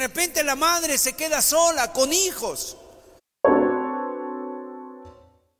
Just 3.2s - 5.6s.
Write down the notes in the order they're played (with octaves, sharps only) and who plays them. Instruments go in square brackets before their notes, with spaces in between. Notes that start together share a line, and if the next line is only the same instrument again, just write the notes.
[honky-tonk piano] C4 D4 F#4 A4 B4 C#5